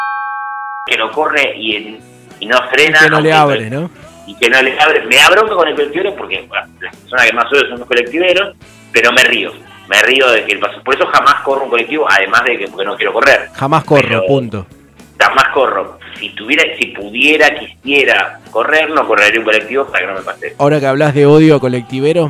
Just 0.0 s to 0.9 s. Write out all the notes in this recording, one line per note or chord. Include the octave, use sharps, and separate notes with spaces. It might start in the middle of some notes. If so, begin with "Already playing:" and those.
Already playing: G#5 C#6 E6 G6